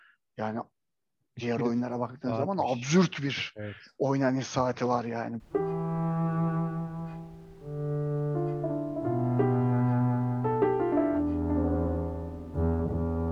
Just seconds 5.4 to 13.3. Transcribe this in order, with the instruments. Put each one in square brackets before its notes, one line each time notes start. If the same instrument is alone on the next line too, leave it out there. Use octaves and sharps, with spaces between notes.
[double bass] E3 [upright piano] G4
[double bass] D3
[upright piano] F4
E4
D4
E4
[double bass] B2 [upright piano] F4
[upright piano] G4
A4
G4
F4
D4
E4
[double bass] E2 [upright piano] D4
[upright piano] D4
C4
B3
C4
C4
[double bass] E2
E2